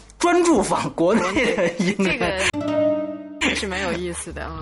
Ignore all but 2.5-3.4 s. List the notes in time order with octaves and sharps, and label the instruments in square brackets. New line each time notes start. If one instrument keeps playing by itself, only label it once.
[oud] D4
E4
D#4